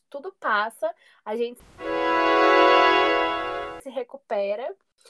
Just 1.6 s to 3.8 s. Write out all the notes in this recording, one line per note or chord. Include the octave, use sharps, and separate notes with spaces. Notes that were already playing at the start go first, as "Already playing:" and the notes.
E4 F#4 G#4 B4 C#5 F5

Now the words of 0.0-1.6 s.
tudo passa, a gente